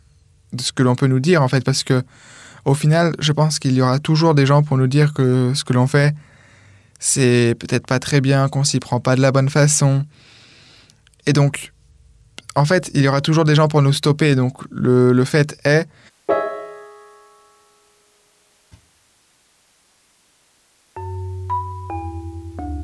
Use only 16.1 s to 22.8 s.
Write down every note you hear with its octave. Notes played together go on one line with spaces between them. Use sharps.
G#4 C#5 D#5 E5
F#2
B5
E2
D2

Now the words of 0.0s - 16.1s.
ce que l'on peut nous dire en fait, parce que au final, je pense qu'il y aura toujours des gens pour nous dire que ce que l'on fait, c'est peut-être pas très bien, qu'on s'y prend pas de la bonne façon. Et donc, en fait, il y aura toujours des gens pour nous stopper. Donc, le, le fait est